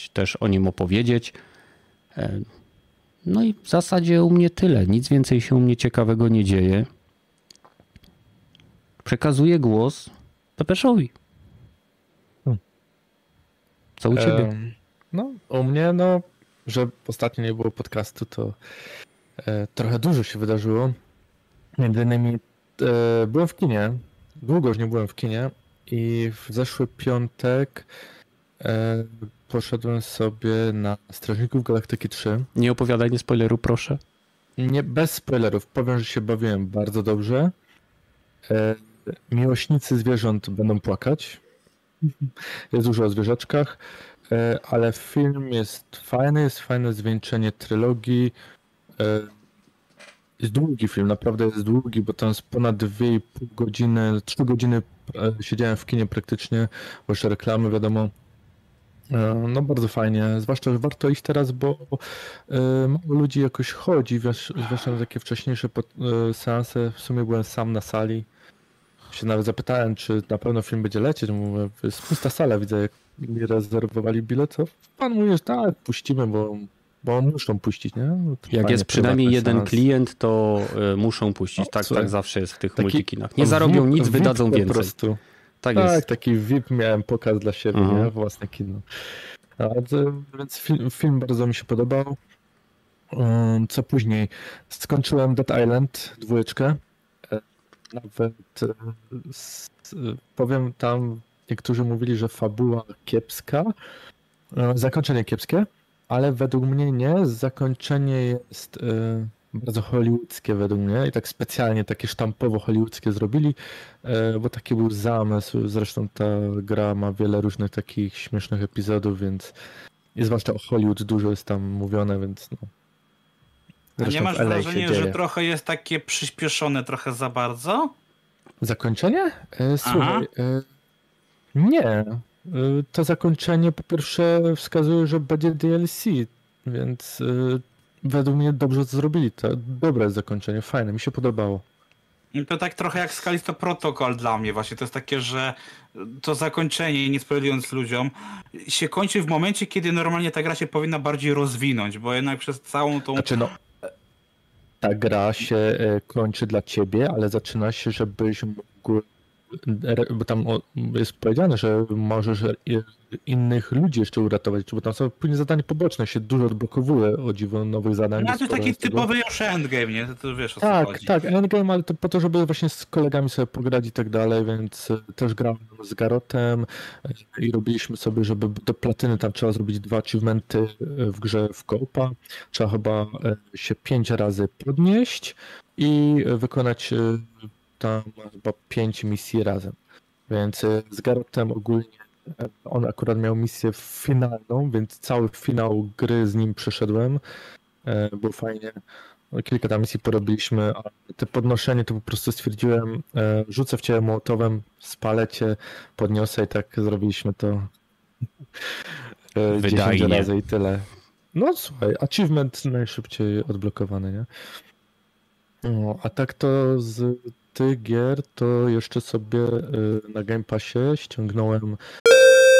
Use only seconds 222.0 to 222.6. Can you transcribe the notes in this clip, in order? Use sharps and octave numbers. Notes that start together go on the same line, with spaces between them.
A#4
C5